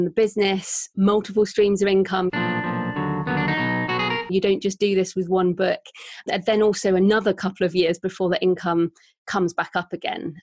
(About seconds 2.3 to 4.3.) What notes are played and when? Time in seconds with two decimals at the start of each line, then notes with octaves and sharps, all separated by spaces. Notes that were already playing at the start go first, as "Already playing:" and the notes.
2.33 B1 A#2 F3 D4
2.64 B1 A#2 F3
2.96 D#2 D3 F#3
3.26 D#2 D3 F#3 B3
3.37 D4
3.48 D#4
3.57 B1 B2 F#3
3.88 B1 B2 F#3 F#4
3.99 G#4
4.10 A#4